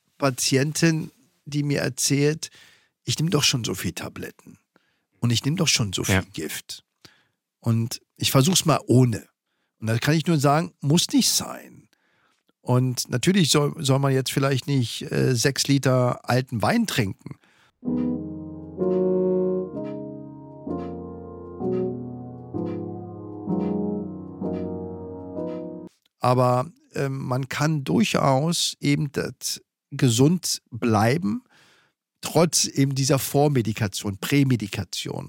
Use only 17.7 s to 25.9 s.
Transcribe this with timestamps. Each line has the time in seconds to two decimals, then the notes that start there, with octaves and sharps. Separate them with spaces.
17.85 F2 D#3 G#3 B3
18.79 D#3 F#3 A#3 F4
19.73 C#3 G#3 D#4
20.66 F2 F3 A#3 C#4 F4
21.60 B2 F#3 G#3 C#4 F#4
22.54 G#2 F3 G#3 B3
23.47 F#2 D#3 F#3 G#3 B3 F4
24.41 F#2 F3 A#3 D#4 F#4
25.35 F3 B3 D#4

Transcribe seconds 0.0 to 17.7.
Patientin, die mir erzählt, ich nehme doch schon so viel Tabletten und ich nehme doch schon so viel ja. Gift. Und ich versuche es mal ohne. Und da kann ich nur sagen, muss nicht sein. Und natürlich soll, soll man jetzt vielleicht nicht äh, sechs Liter alten Wein trinken,